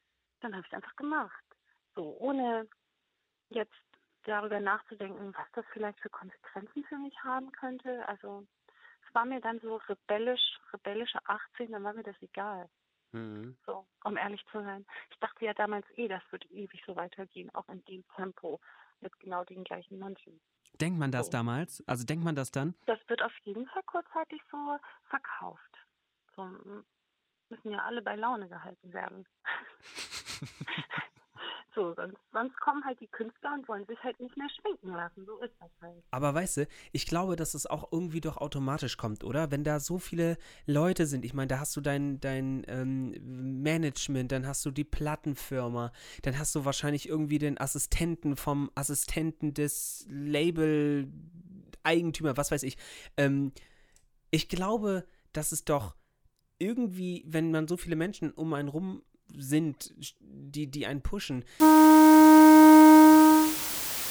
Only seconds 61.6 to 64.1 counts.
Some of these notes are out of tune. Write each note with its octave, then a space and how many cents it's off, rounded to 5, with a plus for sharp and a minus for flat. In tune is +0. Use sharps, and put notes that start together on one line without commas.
D#4 +0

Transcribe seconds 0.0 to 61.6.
dann habe ich es einfach gemacht. So, ohne jetzt darüber nachzudenken, was das vielleicht für Konsequenzen für mich haben könnte. Also war mir dann so rebellisch, rebellische 18, dann war mir das egal. Mhm. So, um ehrlich zu sein. Ich dachte ja damals eh, das wird ewig so weitergehen, auch in dem Tempo mit genau den gleichen Menschen. Denkt man das so. damals? Also denkt man das dann? Das wird auf jeden Fall kurzzeitig so verkauft. So müssen ja alle bei Laune gehalten werden. So, sonst, sonst kommen halt die Künstler und wollen sich halt nicht mehr schminken lassen. So ist das halt. Aber weißt du, ich glaube, dass es auch irgendwie doch automatisch kommt, oder? Wenn da so viele Leute sind, ich meine, da hast du dein, dein ähm, Management, dann hast du die Plattenfirma, dann hast du wahrscheinlich irgendwie den Assistenten vom Assistenten des Label-Eigentümer, was weiß ich. Ähm, ich glaube, dass es doch irgendwie, wenn man so viele Menschen um einen rum sind, die, die einen pushen,